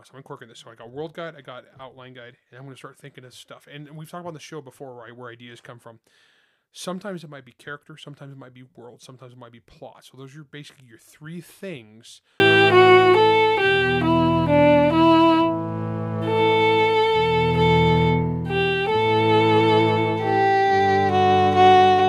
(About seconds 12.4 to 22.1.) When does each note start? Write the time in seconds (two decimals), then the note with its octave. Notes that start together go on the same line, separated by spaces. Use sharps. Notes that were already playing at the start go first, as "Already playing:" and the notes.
Already playing: A2 E3 G4
12.72 F#4
13.16 A4
13.60 E2 B2 G4
14.04 E4
14.48 D4
14.93 E4
15.37 A2 E3
16.25 A4
17.14 E2 B2
17.58 A4
18.47 G4
18.90 A2 E3 A4
20.23 G4
20.67 G2 D3
21.11 F#4
21.55 F#4